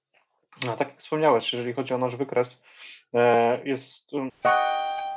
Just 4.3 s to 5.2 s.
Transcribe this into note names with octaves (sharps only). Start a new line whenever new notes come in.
D#5 F#5 G5 C#6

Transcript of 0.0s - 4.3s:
No, tak jak wspomniałeś, jeżeli chodzi o nasz wykres, e, jest,